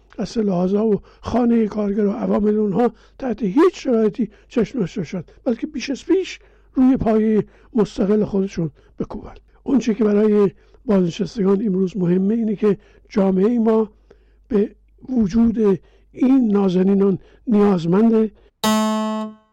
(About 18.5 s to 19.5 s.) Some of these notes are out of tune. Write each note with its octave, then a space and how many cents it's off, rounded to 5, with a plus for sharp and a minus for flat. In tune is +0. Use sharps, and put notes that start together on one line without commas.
A3 -25